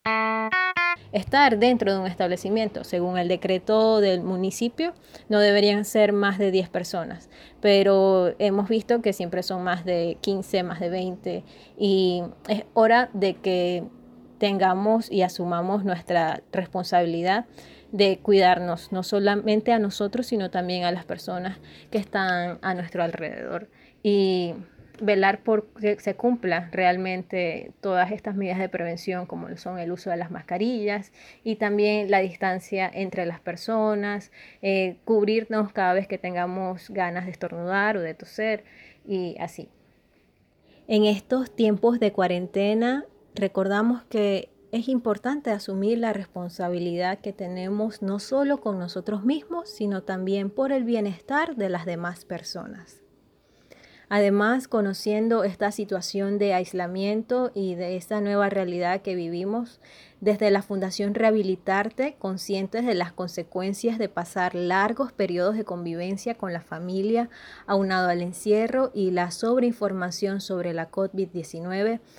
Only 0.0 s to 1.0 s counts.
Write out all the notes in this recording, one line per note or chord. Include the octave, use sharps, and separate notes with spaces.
A3
F#4
F4